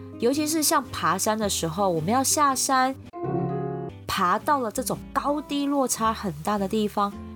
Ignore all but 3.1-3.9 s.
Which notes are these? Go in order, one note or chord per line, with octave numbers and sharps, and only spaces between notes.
F4
C#2 C#3 F3 F#4
G#4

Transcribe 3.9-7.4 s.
爬到了这种高低落差很大的地方，